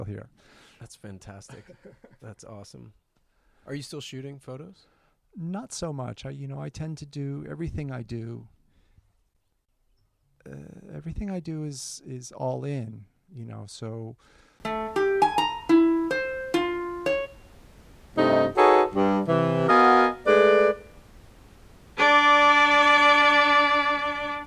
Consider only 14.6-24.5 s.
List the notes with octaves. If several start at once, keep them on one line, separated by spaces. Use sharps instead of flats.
A3
G4
G#5
A#5
E4
C5
F4
C#5
G2 C3 A3 D#4
D#4 F#4 G#4 A4 B4 C#5
G2
C3 E3
B3 F#4 A#4 D#5 F5 G#5
G#3 A3 B4 D5
D4 D5